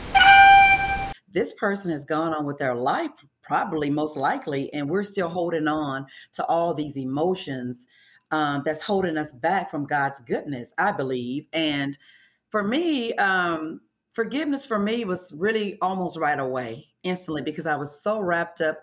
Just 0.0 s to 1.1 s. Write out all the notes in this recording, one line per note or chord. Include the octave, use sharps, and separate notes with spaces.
G5
F#6
G5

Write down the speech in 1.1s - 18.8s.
this person has gone on with their life, probably most likely, and we're still holding on to all these emotions um, that's holding us back from God's goodness, I believe. And for me, um, forgiveness for me was really almost right away, instantly, because I was so wrapped up